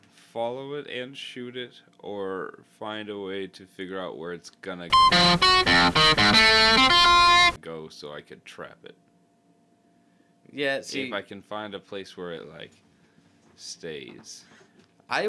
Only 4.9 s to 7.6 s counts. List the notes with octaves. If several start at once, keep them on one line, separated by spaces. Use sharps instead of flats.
C6
F3
F#4
F2
D#3
G#2
A3
C4
F4
F4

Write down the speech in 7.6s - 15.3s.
go so I could trap it. Yeah. See, if I can find a place where it like stays. I